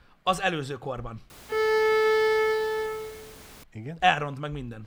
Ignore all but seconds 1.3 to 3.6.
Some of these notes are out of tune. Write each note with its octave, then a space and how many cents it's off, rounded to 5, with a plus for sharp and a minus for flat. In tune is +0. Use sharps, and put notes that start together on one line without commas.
A4 -15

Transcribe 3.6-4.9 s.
Igen. Elront meg minden.